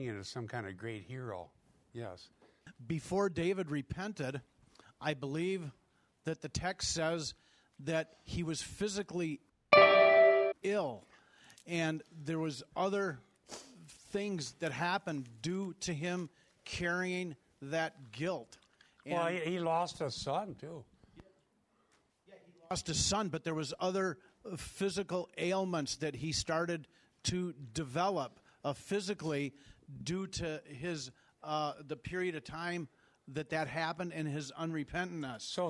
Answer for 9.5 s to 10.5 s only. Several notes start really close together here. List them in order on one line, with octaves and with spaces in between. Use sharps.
D5 G4 E5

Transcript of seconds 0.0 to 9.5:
into some kind of great hero. Yes. Before David repented, I believe that the text says that he was physically